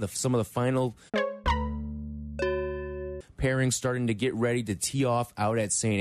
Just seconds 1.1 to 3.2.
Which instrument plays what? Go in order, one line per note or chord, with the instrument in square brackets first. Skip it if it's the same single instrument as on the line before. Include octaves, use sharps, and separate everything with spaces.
[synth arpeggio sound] G#3 C5 C#5
[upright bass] D2 [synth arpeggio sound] B4 A#5 B5
[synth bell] F#4 C#5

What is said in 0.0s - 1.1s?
The, some of the final